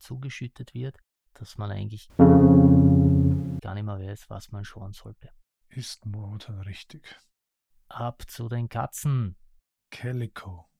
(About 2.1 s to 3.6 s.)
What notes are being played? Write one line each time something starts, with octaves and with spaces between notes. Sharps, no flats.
F2 C#3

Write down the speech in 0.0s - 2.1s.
zugeschüttet wird, dass man eigentlich